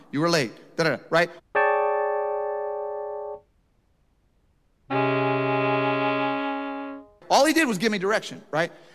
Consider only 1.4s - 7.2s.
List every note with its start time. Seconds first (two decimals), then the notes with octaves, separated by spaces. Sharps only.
1.55 G#4 C#5 D5 G5 A5 C#6
4.91 C3 G#3 C#4